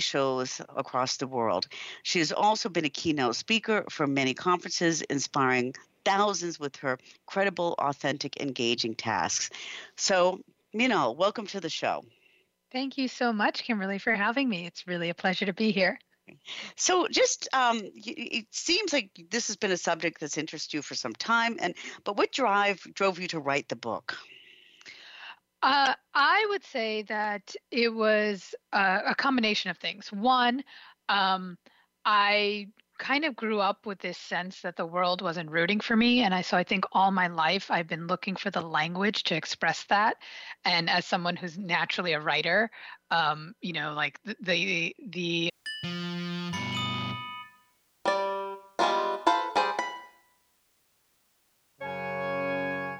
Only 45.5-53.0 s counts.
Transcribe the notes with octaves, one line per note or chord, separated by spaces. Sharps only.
A6 F#7
F3
G2 B2 B5 A6 C#7
D#6 D#7 F#7
G3 D5
G3 G#3 A#3 B3 F4
A4 B4 C5 F5
G3 G#4 C5
B5
F#2 C#3 C#4 C#5 G#5